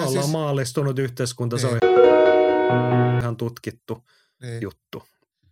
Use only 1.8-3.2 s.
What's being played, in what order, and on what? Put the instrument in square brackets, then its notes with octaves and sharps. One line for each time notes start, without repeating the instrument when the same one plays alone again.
[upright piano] F#4 [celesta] A#4
[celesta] B4
[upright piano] D#4
[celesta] A#4
[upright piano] F#4
D#4
B2
B2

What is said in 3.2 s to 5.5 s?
ihan tutkittu niin. juttu.